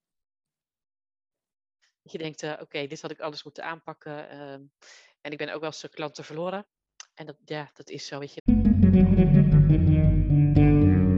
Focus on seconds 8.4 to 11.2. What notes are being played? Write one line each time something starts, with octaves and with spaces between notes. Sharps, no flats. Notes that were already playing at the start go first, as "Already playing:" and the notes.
F#1 A3 B3
G#3 A#3
F#2
F#3 G#3
F#3
F#1 F3 G3
G3
E3 F#3
D3
F#3 G#3
G1 D3 E3
D#3
F2
D#3
G1
D3
G1 D3
F#2